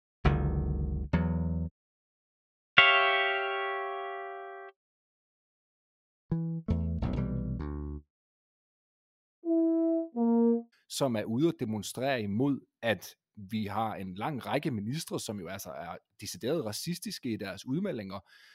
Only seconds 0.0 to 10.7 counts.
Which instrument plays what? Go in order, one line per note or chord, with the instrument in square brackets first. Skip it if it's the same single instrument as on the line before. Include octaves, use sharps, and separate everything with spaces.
[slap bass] F#1 C#2 D3 D#3
E2 F#3
[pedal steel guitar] G4 C#5 E5 F5
[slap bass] E3
E2 A3
F1 B1 A2
B1 C3 E3 G3
D2
[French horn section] E4
A#3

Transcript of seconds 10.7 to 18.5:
som er ude og demonstrere imod, at vi har en lang række ministre, som jo altså er decideret racistiske i deres udmeldinger.